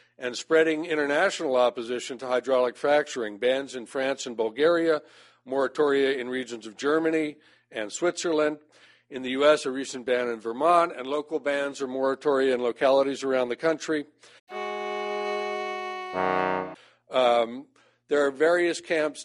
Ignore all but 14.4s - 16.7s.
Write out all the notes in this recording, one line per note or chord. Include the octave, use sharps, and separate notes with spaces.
G#3 F#4
F#2 D#3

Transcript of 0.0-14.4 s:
and spreading international opposition to hydraulic fracturing, bans in France and Bulgaria, moratoria in regions of Germany and Switzerland. In the U.S., a recent ban in Vermont, and local bans or moratoria in localities around the country.